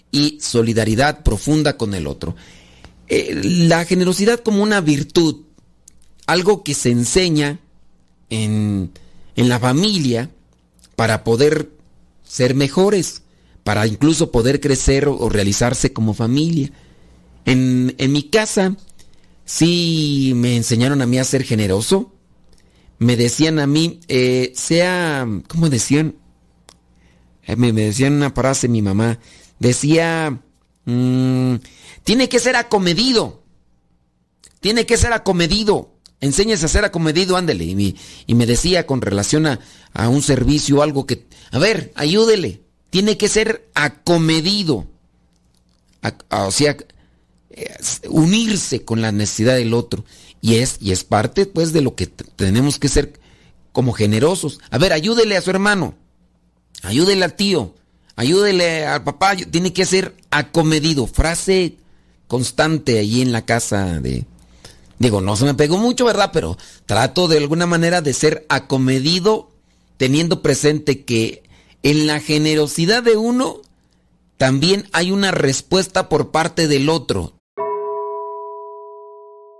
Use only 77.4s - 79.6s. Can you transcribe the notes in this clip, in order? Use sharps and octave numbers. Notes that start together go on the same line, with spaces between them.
G#4 E5 B5